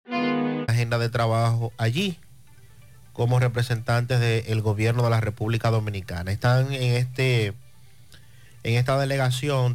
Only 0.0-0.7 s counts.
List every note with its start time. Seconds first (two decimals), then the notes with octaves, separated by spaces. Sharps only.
0.11 D#3 G#3 B3 F4